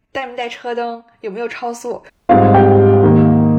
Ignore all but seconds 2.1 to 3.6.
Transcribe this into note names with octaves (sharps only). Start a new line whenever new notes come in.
G#2 G3 C4 F4 F5
G4 G5
D#3 A#3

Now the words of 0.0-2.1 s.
带没带车灯？有没有超速？